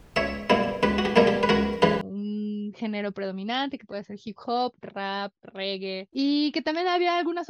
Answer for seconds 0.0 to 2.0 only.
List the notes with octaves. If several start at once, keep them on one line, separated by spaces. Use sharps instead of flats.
C#2 C#5 E5
B2 G3 A#3 E4
C#2 G4 B4
F#4
G4
B2 G3 A#3 E4 A#4
G4
B4
C#2 F#4 A#4
C#3 E3 G4 B4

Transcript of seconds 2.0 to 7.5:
un género predominante que puede ser hip hop, rap, reggae y que también había algunas